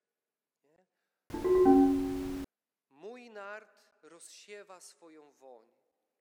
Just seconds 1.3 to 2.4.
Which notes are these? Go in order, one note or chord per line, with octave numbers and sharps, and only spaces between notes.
D#4
F#4
F#4
C#4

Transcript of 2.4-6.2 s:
mój nard rozsiewa swoją woń,